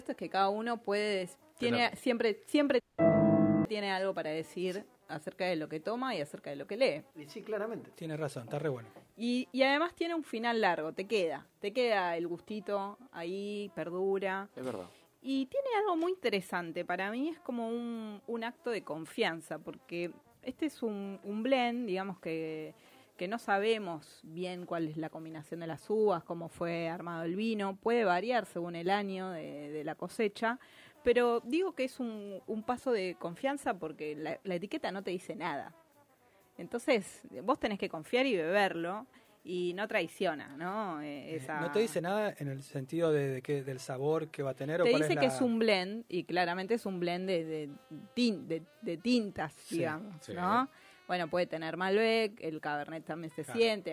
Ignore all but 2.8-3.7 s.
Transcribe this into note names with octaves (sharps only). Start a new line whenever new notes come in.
A1 G#2 D#3 E5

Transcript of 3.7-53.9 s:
tiene algo para decir acerca de lo que toma y acerca de lo que lee. Y sí, claramente. Tienes razón, está re bueno. Y, y además tiene un final largo, te queda, te queda el gustito ahí, perdura. Es verdad. Y tiene algo muy interesante, para mí es como un, un acto de confianza, porque este es un, un blend, digamos que, que no sabemos bien cuál es la combinación de las uvas, cómo fue armado el vino, puede variar según el año de, de la cosecha, pero digo que es un, un paso de confianza porque la, la etiqueta no te dice nada. Entonces, vos tenés que confiar y beberlo y no traiciona, ¿no? Eh, esa- No te dice nada en el sentido de, de que, del sabor que va a tener o te cuál dice es que la- es un blend y claramente es un blend de, de, tin- de- de tintas, Sí, digamos, sí. ¿no? Bueno, puede tener Malbec, el Cabernet también se Claro. siente,